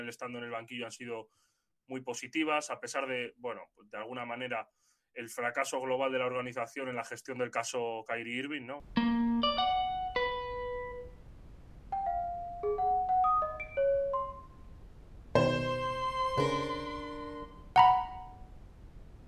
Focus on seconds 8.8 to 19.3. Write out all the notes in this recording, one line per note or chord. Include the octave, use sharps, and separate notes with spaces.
A#3
D5
F#5
B4
G5
F5
G#4
F#5
F#5
D#6
D#5
D7
C#5
C6
B2 D#3 C5 C6
C#3 D4 A#4 B4
F#5 A#5 B5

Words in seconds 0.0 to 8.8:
él estando en el banquillo han sido muy positivas, a pesar de, bueno, de alguna manera el fracaso global de la organización en la gestión del caso Kyrie Irving, ¿no?